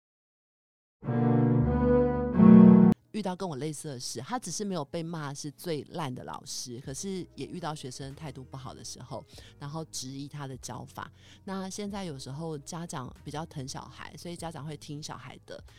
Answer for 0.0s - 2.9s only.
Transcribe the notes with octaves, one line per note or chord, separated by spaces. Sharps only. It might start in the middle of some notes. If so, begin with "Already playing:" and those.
B2 D3 F3 A#3
D2 B3
E2 B2 D#3 F#3 A3